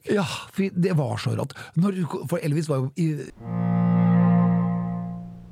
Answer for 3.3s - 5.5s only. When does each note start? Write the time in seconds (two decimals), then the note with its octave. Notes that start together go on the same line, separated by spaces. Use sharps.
3.41 A#2 F3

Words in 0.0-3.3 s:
Ja, det var så rått. Når, for Elvis var jo i,